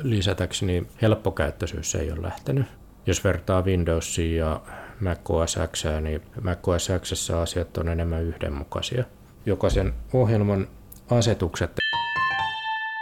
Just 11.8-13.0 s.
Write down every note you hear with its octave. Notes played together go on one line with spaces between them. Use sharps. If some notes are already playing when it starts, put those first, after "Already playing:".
Already playing: A6 E7 G7
A#5
C6
G5
A5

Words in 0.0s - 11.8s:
lisätäkseni helppokäyttöisyys ei ole lähtenyt. Jos vertaa Windowsia ja Mac OS X, niin Mac OS X asiat on enemmän yhdenmukaisia. Jokaisen ohjelman asetukset